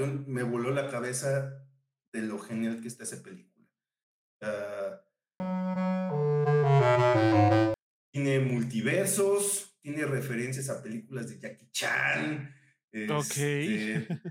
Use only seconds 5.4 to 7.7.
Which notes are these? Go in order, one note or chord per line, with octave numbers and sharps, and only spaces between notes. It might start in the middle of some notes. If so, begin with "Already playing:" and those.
Already playing: F#3
F#3
D3
D3
C#3
B2
B2
A2
G#2
A2